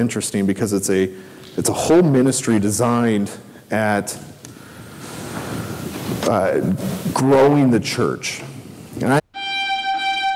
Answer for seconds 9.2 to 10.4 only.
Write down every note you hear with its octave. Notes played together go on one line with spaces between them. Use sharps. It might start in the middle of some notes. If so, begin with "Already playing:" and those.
G5
G5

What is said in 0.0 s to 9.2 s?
interesting because it's a it's a whole ministry designed at uh, growing the church. And I